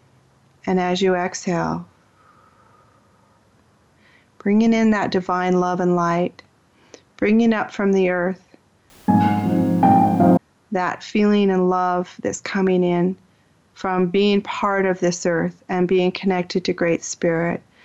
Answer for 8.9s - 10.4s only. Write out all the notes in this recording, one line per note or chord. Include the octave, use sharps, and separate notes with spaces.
G#2 G#5
F3 C4 D#4
G#2 G5
F3 C4 D#4 F5